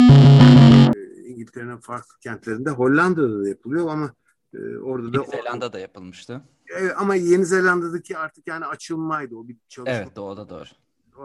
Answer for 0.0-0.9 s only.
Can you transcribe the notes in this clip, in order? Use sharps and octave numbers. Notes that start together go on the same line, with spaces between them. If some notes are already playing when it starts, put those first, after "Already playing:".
Already playing: B3
C#3
C#3
C#3 B3
C#3 A#3
C#3